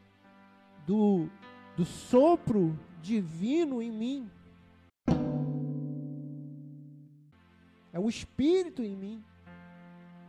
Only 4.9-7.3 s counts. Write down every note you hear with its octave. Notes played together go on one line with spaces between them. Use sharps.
D3 E3 B3 C4